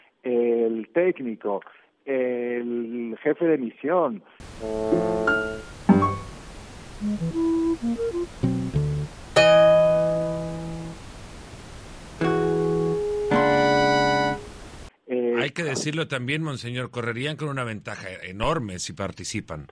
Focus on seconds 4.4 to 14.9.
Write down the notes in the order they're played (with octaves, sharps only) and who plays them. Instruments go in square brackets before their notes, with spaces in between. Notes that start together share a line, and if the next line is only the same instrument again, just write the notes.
[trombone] A2
[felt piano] F3
F6
[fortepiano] G2
C#6
[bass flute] G#3
E3
E4
A#3
A#4
F4
[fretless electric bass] B2 F#3 C4
D2 D3
[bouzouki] E3 D#5
[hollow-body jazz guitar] E3 F#4 [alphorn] G#4
[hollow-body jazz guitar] C#2 A#3 C6 [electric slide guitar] D4 [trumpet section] F#5 B5